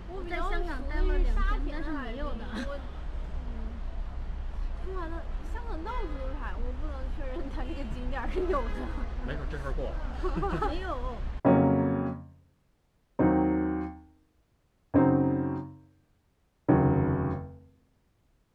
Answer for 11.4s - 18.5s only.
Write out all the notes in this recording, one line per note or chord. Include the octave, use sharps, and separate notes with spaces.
F2 C#3 F#3 A#3 C#4
D#2 D#3 F#3 C4 D#4
F#2 C#3 F#3 C4 D#4
F1 D#2 C#3 F#3